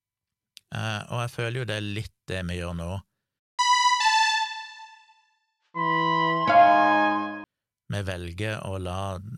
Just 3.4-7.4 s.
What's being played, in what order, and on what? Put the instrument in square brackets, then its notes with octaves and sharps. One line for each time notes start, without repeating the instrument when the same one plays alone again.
[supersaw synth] B5
A5
[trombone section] E3 [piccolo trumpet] B5 [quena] C6
[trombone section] G#2 D#4 [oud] C#5 F5 [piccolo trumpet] G#5